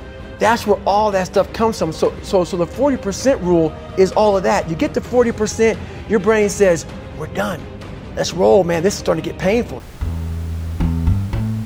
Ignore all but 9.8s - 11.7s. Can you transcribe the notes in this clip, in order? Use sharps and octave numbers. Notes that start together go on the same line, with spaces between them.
E2
E2
G2
A2